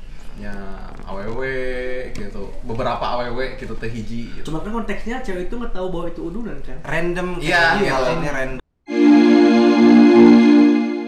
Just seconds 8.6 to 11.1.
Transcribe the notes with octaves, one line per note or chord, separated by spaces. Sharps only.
A#3 D4 F4 G#5 C7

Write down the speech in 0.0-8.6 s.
nya aww gitu. Beberapa aww gitu teh hiji gitu. Cuma kan konteksnya cewek itu nggak tahu bahwa itu udunan kan. Random Iya, gitu. gitu. Ini random.